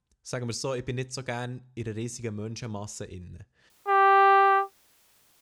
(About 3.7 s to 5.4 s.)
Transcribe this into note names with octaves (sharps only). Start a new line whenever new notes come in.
G4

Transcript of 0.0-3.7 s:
sagen wir so, ich bin nicht so gern in einer riesigen Menschenmasse inne.